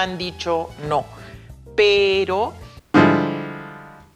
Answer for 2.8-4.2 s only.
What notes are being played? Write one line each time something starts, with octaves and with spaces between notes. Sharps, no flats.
D3 F3 G3 G#3 E4